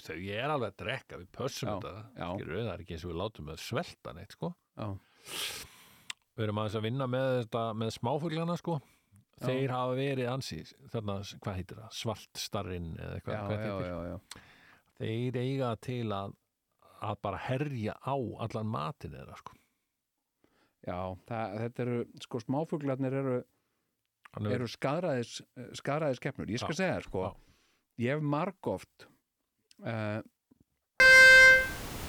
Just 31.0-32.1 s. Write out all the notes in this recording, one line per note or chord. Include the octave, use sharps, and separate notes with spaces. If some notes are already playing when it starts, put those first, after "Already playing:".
Already playing: C5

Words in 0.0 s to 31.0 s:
þau er alveg að drekka, við pössum Já, þetta. já. Skilurðu, það er ekki eins og við látum með svelta neitt, sko. já, Við erum aðeins að vinna með þetta, með smáfuglana, sko. Þeir hafa verið ansi, þarna, hvað heitir það, svartstarrin eða eitthvað, já, já, já, já. Þeir eiga til að, að bara herja á allan matin eða, sko. já það, þetta eru, sko smáfuglarnir eru Er- eru skaraðis skaraðis keppnur, ég skal Já, segja þér sko já. ég hef margóft uh,